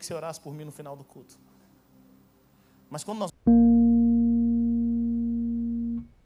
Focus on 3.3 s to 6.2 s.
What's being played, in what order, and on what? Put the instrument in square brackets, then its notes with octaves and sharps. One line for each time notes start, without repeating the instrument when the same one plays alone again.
[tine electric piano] A#1 A#3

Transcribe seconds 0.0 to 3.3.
você orasse por mim no final do culto. Mas quando nós